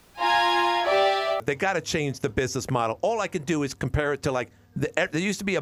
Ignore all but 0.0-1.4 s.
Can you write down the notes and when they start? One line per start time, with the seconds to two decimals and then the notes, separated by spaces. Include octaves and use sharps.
0.19 F4 G#5 A#5 G#6
0.85 G4 D5 E5